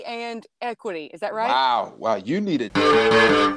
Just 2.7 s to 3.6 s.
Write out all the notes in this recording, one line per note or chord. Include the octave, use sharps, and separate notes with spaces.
G2 A4
A2
A2
G2